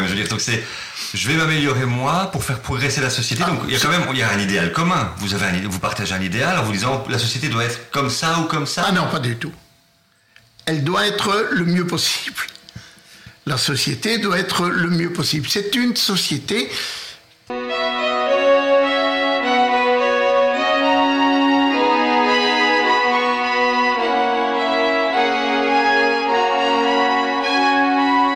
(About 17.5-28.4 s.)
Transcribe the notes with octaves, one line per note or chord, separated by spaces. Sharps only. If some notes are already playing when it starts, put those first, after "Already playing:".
Already playing: B3 F#4
E5
D#5
C#4 F#4 C#5
E5
B3 F#4 F#5
B4
C#5
C#4 F#4 D#5
A#5
B3 D#4 G#4
B5
B3 F#4 B5
C#6
B5
A#3 C#4 E4 F#5
E5
A#3 C#4 G#4 F#5
G#5
A#3 C#4 F#4 A#5
A#5
B5
C#4 F#4 G#5
B5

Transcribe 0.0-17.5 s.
Je veux dire, donc c'est, je vais m'améliorer moi pour faire progresser la société. donc il y a quand même, il y a un idéal commun. Vous avez un, vous partagez un idéal en vous disant la société doit être comme ça ou comme ça. Ah non, pas du tout. Elle doit être le mieux possible. La société doit être le mieux possible. C'est une société